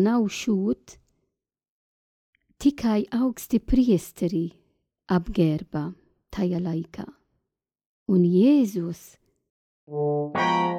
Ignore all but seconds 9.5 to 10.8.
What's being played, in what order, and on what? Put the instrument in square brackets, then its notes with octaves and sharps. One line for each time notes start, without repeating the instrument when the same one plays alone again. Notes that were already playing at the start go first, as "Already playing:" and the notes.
[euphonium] D3
[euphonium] F3 [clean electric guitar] G#3 B3 F#4 [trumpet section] G5 A#5 B5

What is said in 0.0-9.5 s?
nav šūt, tikai augsti priesteri apgērba tajā laikā. Un Jēzus,